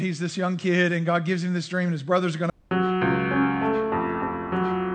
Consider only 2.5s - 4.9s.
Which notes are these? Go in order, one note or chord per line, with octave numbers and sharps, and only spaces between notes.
F#3
C#2
C#4
A3
F2
F2
F#3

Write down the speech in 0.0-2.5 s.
He's this young kid, and God gives him this dream, and his brothers are going